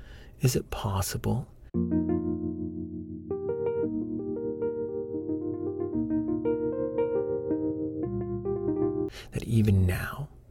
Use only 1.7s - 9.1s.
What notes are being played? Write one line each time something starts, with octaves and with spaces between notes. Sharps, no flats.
F2 F3 A#3 F4
D#4
F4
G4
A#4
A#4
C2 A#2 G3 A#3 D#4
F4
G4
A#4
A#4
G4
D#4
F4
D#4
F4
F4
G4
F4
C2 A#2 A#3 D#4
D#4
F4
A#4
C5
A#4
G4
D#4
C2 A#2 G3 F4
F4
G4
F4
D#4
G4
F4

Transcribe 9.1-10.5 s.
that even now,